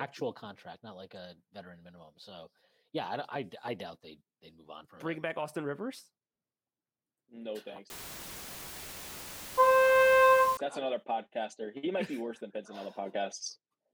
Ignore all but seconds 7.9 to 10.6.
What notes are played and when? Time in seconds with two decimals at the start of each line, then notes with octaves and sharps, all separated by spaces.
9.59 C5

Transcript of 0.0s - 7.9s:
actual contract, not like a veteran minimum. So yeah, I, I, I doubt they they move on from bring him. back Austin Rivers. No thanks.